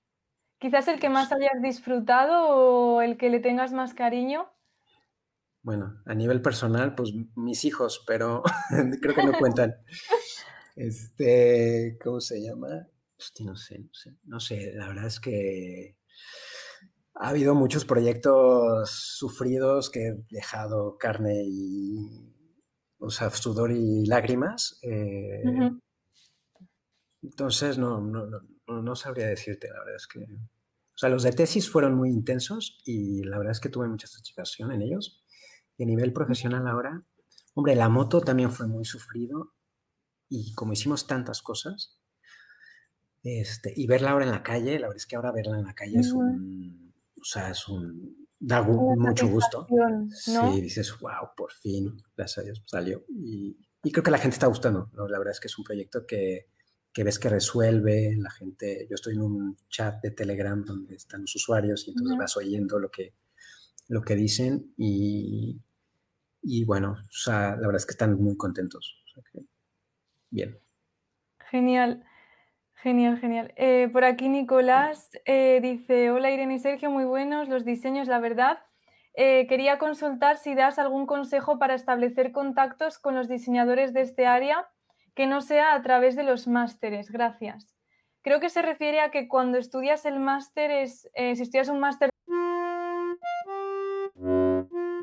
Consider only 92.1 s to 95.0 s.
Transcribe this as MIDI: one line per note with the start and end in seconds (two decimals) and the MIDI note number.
92.30 93.12 65
93.24 93.40 77
93.46 94.05 67
94.18 94.59 42
94.73 95.00 65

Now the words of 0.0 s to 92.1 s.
Quizás el que más hayas disfrutado o el que le tengas más cariño. Bueno, a nivel personal, pues mis hijos, pero creo que no cuentan. Este, ¿cómo se llama? Hostia, no sé, no sé, no sé, la verdad es que ha habido muchos proyectos sufridos que he dejado carne y, o sea, sudor y lágrimas. Eh, entonces, no, no, no, no, sabría decirte, la verdad es que... O sea, los de tesis fueron muy intensos y la verdad es que tuve mucha satisfacción en ellos. Y a nivel profesional ahora, hombre, la moto también fue muy sufrido y como hicimos tantas cosas, este, y verla ahora en la calle, la verdad es que ahora verla en la calle es un, o sea, es un, da mucho gusto. Sí, dices, wow, por fin, gracias a Dios salió. Y, creo que la gente está gustando, La verdad es que es un proyecto que, que, ves que resuelve, la gente, yo estoy en un chat de Telegram donde están los usuarios y entonces vas oyendo lo que, lo que dicen y, y bueno, o sea, la verdad es que están muy contentos. O sea que, bien. Genial. Genial, genial. Eh, por aquí Nicolás eh, dice, hola Irene y Sergio, muy buenos los diseños, la verdad. Eh, quería consultar si das algún consejo para establecer contactos con los diseñadores de este área que no sea a través de los másteres. Gracias. Creo que se refiere a que cuando estudias el máster, es, si estudias un máster